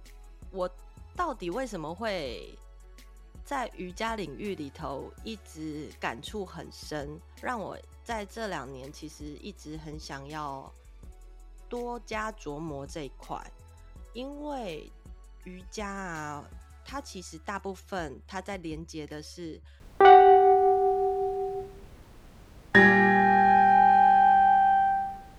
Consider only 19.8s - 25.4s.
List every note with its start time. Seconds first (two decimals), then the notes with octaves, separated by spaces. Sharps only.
20.01 G4 F#5
22.75 A#2 G3 G5 G#5 G#6 A#6